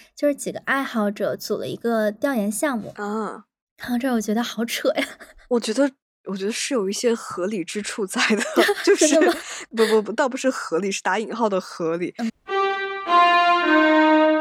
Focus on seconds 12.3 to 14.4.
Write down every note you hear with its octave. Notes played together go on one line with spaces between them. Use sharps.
G4
F4
D#4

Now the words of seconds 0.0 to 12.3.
就是几个爱好者组了一个调研项目啊。看到这儿，我觉得好扯呀。我觉得。我觉得是有一些合理之处在的，就是不不不，倒不是合理，是打引号的合理。